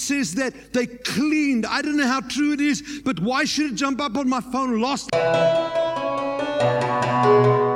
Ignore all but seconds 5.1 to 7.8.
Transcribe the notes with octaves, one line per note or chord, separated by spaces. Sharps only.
E3
E4
E4
E4
C#4
C#4
D4
B2
B2
B2
G#3
B2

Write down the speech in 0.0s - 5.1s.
says that they cleaned. I don't know how true it is, but why should it jump up on my phone last